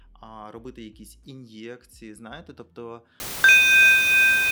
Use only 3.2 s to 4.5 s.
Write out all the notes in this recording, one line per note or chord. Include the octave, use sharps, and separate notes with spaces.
G6 D#7